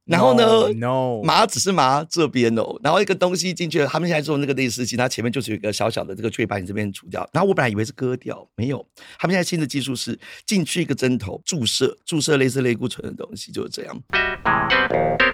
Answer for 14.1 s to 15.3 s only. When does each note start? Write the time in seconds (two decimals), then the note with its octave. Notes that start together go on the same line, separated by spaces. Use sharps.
14.13 G3 F#4 D#5 E5
14.46 A2 C3 E3 G#3
14.70 B2 G3 C4 B4 C5 F#5
14.90 A#1 D#2
15.20 B3 C4 G4 A#4 C5 C#5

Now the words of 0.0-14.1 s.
然后呢 No，麻只是麻这边哦，然后一个东西进去了，他们现在做那个内视镜，它前面就是有一个小小的这个缺把你这边除掉。然后我本来以为是割掉，没有。他们现在新的技术是进去一个针头注射，注射类似类固醇的东西，就是这样。